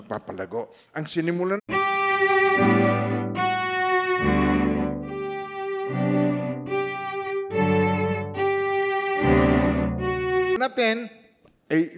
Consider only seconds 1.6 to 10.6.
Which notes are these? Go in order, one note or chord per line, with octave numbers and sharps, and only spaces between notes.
G4
A2 G3 B3 D4
F#4
D2 D3 G3 B3
G4
C3 F#3 B3 D4
G4
G2 D3 F#3 A4
G4
D2 C3 F#3 B3 D4
F#4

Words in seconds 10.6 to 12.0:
natin, ay